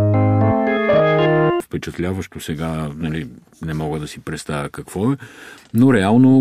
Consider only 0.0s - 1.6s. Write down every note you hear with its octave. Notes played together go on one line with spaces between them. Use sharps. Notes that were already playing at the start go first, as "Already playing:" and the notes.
Already playing: G#2 D#5
C4
A3
G#4
D5
D#3 D#5
F4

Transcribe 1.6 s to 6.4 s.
впечатляващо, сега нали, не мога да си представя какво е. Но реално